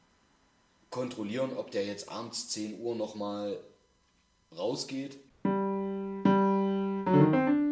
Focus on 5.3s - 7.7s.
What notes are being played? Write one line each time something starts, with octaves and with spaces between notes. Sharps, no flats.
G3
G3
F#3
D3
D#3
C4
D4